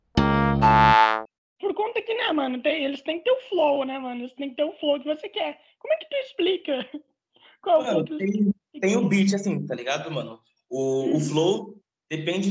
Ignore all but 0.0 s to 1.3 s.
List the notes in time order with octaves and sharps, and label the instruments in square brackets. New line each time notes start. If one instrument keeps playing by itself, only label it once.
[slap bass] C#2 [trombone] A#3
[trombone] A2 [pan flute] A5